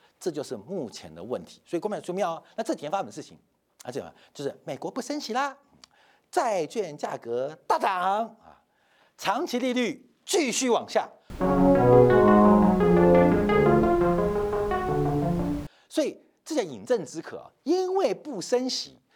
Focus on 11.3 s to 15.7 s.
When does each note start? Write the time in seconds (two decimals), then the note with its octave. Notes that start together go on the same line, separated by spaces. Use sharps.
11.41 C#3 F#3 C#4
11.58 F#3
11.75 B2 B3 C#4
11.92 G#4
12.10 G#2 G#3 F#4
12.28 F#4
12.45 F#3
12.62 F#3
12.79 F2 F3 G#4
12.97 D4
13.15 D4
13.31 G#3
13.49 D2 D3 G#4
13.66 F3
13.83 F4
14.01 F3
14.18 G#3
14.35 G#3
14.53 G#3
14.71 F#4
14.88 D3
15.05 D3
15.22 F3
15.39 D3